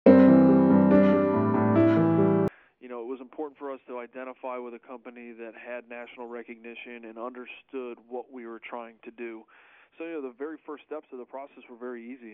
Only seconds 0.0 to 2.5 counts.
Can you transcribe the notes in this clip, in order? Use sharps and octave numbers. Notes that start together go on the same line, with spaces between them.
G2 C4
E3
G3
G2
G3 D4
G3
A2
A2
A2 E4
E3
G3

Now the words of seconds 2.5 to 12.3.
You know, it was important for us to identify with a company that had national recognition and understood what we were trying to do. So, you know, the very first steps of the process were very easy.